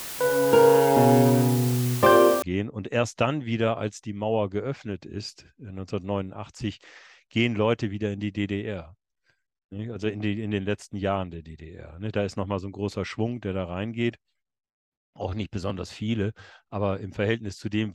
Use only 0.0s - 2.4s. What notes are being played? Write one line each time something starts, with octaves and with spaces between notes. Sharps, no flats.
C#3 B4
A#4
B2
A#3 C4 F4 G4 C5 D5 D6 G6